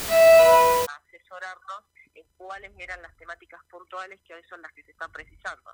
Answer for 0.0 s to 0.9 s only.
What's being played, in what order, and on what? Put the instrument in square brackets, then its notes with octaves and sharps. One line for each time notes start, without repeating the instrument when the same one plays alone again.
[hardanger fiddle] E5
B4